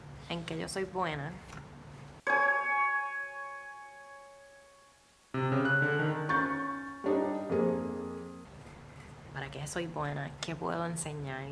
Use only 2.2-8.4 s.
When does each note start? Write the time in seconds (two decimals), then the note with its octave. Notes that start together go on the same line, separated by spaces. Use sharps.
2.27 C#5 G#5
5.34 C3
5.52 C#3
5.65 F#6
5.82 D3
5.99 D#3
6.29 C#4 C#6 G6 A6
7.04 G3 D4 D#4
7.50 F2 A#3 G#4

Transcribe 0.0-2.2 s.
en que yo soy buena